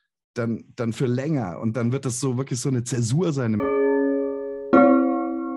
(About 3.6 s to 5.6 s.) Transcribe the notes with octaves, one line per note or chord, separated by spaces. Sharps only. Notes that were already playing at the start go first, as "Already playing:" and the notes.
Already playing: C#4 G#4 C#5
C4 E4 C5